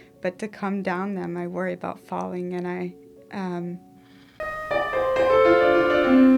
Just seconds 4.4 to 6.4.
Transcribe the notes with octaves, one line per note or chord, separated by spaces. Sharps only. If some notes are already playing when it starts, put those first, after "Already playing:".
Already playing: D#5
D5
C5
C5
A4
F4
D4
F4
D4
C4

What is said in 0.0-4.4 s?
But to come down them, I worry about falling and I. Um,